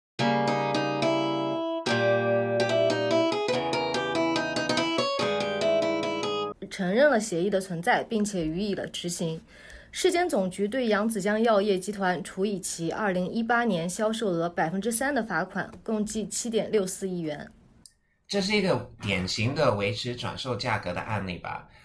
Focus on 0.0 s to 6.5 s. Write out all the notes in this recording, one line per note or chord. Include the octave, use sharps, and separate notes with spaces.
C#3 G3 A#3
D#4
D#4
E4
A#2 G3 A#3 G4
G4
E4
D#4
E4
G#4
B4
E2 C#3 E3 A#4
A#4
G4
E4
D#4
D#4
D#4
E4
C#5
G2 D#3 G#3 G#4
G4
E4
E4
E4
G#4